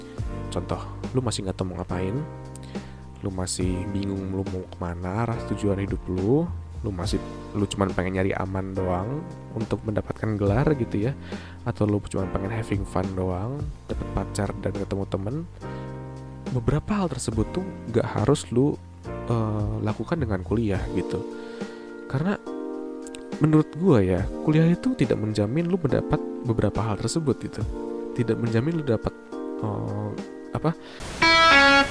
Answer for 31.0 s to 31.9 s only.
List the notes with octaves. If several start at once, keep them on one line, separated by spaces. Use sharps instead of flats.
E4
C#4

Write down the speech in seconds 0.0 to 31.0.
Contoh lo masih nggak tahu mau ngapain lo masih bingung lo mau ke mana arah tujuan hidup lo lu masih lu cuman pengen nyari aman doang untuk mendapatkan gelar gitu ya atau lu cuma pengen having fun doang dapat pacar dan ketemu temen beberapa hal tersebut tuh gak harus lu uh, lakukan dengan kuliah gitu. Karena menurut gua ya kuliah itu tidak menjamin lu mendapat beberapa hal tersebut gitu. Tidak menjamin lu dapat uh, apa